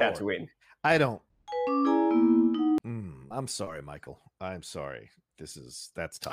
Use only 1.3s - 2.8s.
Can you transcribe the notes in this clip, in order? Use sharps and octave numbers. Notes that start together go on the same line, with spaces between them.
B4 G#5
C#4 D6
E4 G#4 D5 G#5 A#5
A#3 B3 E4
D#4 F#5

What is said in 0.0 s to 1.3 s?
Tatooine. I don't.